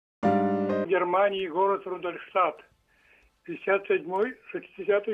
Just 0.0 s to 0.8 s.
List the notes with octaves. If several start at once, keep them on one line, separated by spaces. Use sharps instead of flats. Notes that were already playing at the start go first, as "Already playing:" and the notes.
G#2 G3 D4 D5 F5
C5 D#5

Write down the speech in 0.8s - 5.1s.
в Германии, город Рудольштадт. 57-60